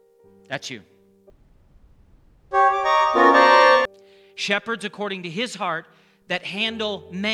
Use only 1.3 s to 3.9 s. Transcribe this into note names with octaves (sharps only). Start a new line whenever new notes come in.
G4 C#5
D6
D#5 A#5 C#6 D6
B3 C#4 F4 F#4 A#4
C5 D5 A5 A#5 C#6 D6